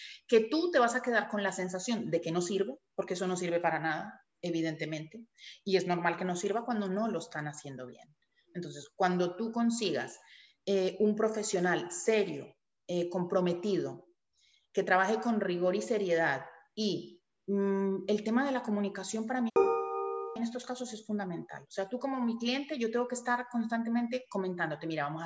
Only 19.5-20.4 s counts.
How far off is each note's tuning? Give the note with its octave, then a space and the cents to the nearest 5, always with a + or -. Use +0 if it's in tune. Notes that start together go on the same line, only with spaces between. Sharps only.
G4 +0 A#4 -15 D#6 -25